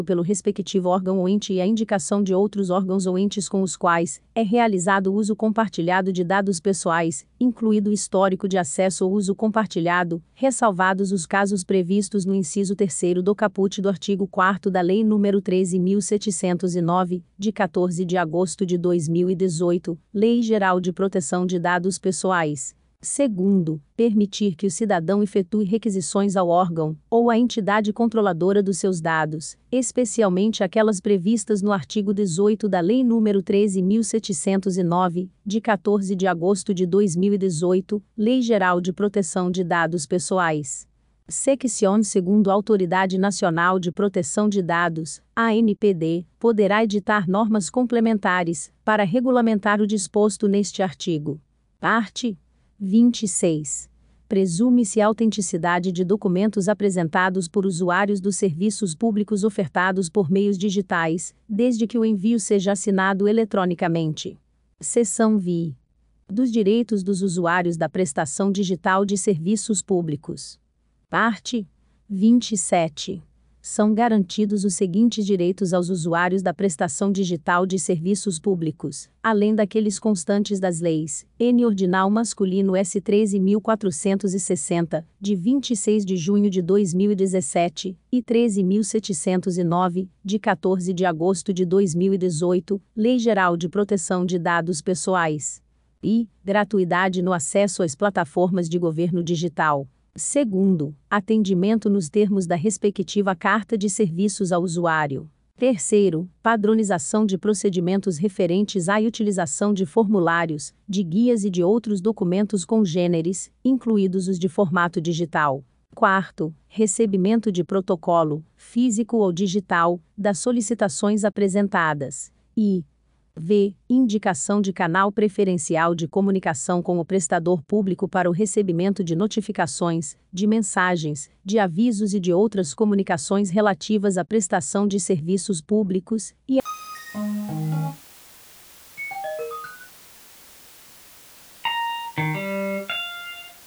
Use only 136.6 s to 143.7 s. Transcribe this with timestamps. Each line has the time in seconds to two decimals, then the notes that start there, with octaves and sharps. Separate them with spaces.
136.65 D#6
136.95 A#6
137.14 G#3
137.49 D#3
137.72 C#4
138.98 C#7
139.11 G5
139.24 D#5
139.39 A#4
139.51 D#6
139.64 F#6
141.65 A#5
142.18 D#3
142.35 G3
142.90 F5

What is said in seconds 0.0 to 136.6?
pelo respectivo órgão ou ente e a indicação de outros órgãos ou entes com os quais é realizado o uso compartilhado de dados pessoais, incluído o histórico de acesso ou uso compartilhado, ressalvados os casos previstos no inciso 3 do caput do artigo 4 da Lei nº 13.709, de 14 de agosto de 2018, Lei Geral de Proteção de Dados Pessoais Segundo, permitir que o cidadão efetue requisições ao órgão ou à entidade controladora dos seus dados, especialmente aquelas previstas no artigo 18 da Lei nº 13.709, de 14 de agosto de 2018, Lei Geral de Proteção de Dados Pessoais. Secção segundo a Autoridade Nacional de Proteção de Dados, ANPD, poderá editar normas complementares para regulamentar o disposto neste artigo. Parte 26. Presume-se autenticidade de documentos apresentados por usuários dos serviços públicos ofertados por meios digitais, desde que o envio seja assinado eletronicamente. Seção VI. Dos direitos dos usuários da prestação digital de serviços públicos. Parte 27 são garantidos os seguintes direitos aos usuários da prestação digital de serviços públicos, além daqueles constantes das leis: N. Ordinal Masculino S. 13.460, de 26 de junho de 2017, e 13.709, de 14 de agosto de 2018, Lei Geral de Proteção de Dados Pessoais. E gratuidade no acesso às plataformas de governo digital Segundo, atendimento nos termos da respectiva carta de serviços ao usuário. Terceiro, padronização de procedimentos referentes à utilização de formulários, de guias e de outros documentos congêneres, incluídos os de formato digital. Quarto, recebimento de protocolo, físico ou digital, das solicitações apresentadas. E, V. Indicação de canal preferencial de comunicação com o prestador público para o recebimento de notificações, de mensagens, de avisos e de outras comunicações relativas à prestação de serviços públicos e